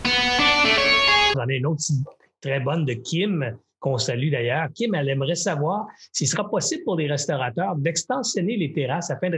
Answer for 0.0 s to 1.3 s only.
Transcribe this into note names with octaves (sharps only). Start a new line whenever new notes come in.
B3
D4
A3
C#5
G#4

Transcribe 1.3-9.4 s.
J'en ai une autre très bonne de Kim qu'on salue d'ailleurs. Kim, elle aimerait savoir s'il sera possible pour les restaurateurs d'extensionner les terrasses afin de